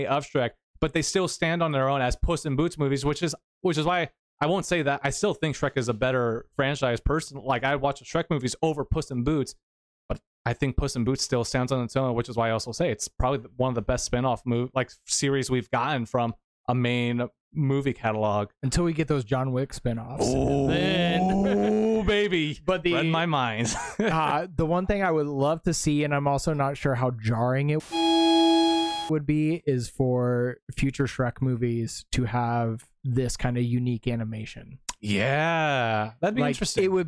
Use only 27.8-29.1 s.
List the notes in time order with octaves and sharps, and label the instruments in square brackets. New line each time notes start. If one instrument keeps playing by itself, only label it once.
[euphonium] E4 [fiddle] G#5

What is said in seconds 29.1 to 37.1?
would be, is for future Shrek movies to have this kind of unique animation. yeah, that'd be like, interesting. It would